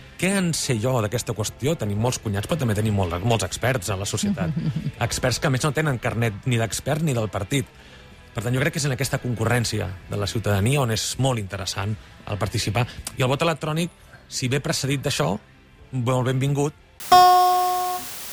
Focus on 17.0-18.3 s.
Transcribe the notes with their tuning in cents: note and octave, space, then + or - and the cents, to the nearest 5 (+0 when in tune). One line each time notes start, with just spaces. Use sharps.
F#4 -35